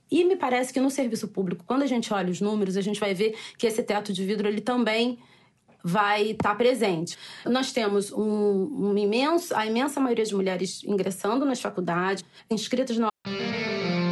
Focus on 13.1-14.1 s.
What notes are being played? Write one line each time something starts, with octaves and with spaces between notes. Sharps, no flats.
G3
A#3
A3
G3
F3